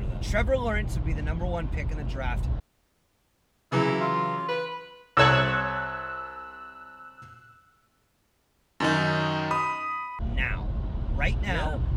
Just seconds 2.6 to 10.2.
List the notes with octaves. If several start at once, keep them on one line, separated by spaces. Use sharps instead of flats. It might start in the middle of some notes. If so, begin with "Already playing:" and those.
C#3 E3 F#3 E4
F4
B4
C2 A4 C#5 E6 F#6
F#2 D#3 D#4
B5 D#6